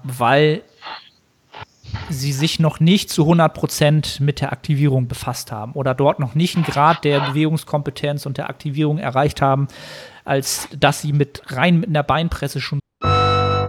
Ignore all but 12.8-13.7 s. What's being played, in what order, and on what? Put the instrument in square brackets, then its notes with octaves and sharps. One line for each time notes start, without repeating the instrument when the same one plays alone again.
[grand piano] G1 [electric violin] F#5 E6